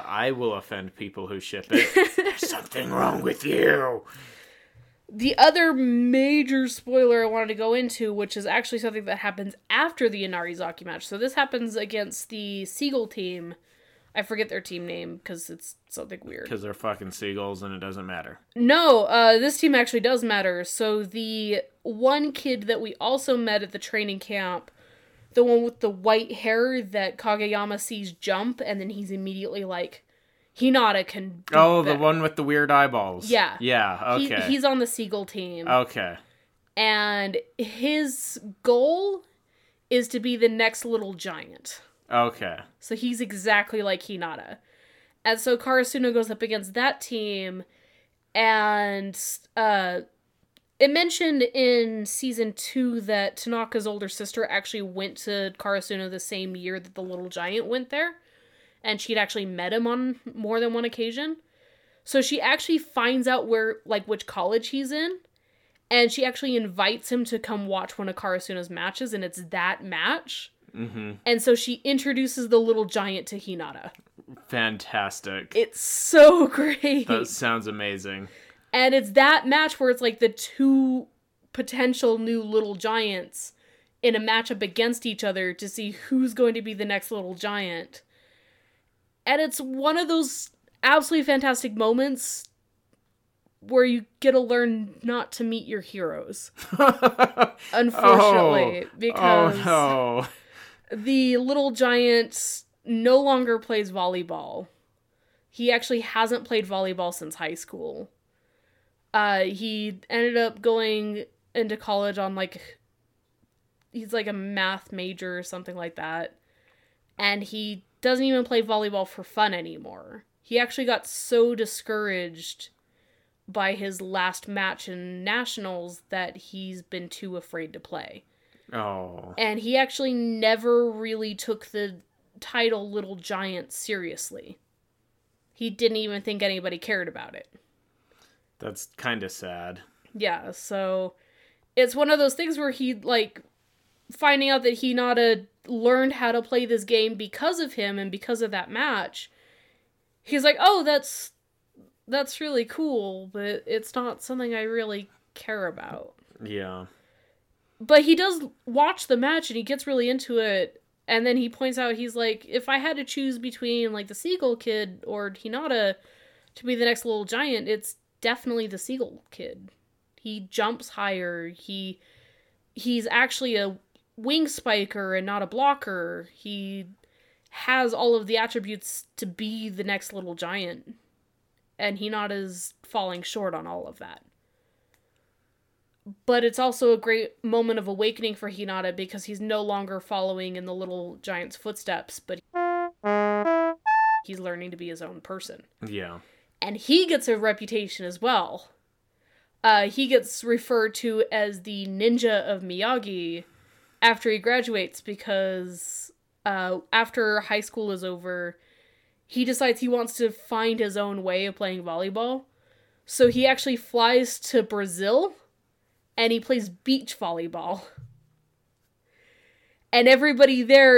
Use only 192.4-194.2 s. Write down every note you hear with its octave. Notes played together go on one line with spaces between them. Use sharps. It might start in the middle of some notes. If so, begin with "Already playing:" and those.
F4
G#3
E4
A5